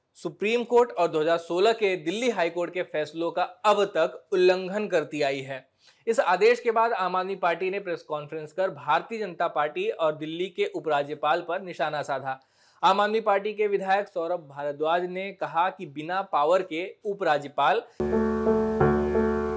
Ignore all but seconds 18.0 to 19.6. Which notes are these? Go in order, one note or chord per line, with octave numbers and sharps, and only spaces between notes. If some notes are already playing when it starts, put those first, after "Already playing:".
Already playing: D2
A3
A3
D2
A3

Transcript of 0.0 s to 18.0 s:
सुप्रीम कोर्ट और 2016 के दिल्ली हाईकोर्ट के फैसलों का अब तक उल्लंघन करती आई है। इस आदेश के बाद आम आदमी पार्टी ने प्रेस कॉन्फ्रेंस कर भारतीय जनता पार्टी और दिल्ली के उपराज्यपाल पर निशाना साधा। आम आदमी पार्टी के विधायक सौरभ भारद्वाज ने कहा कि बिना पावर के उपराज्यपाल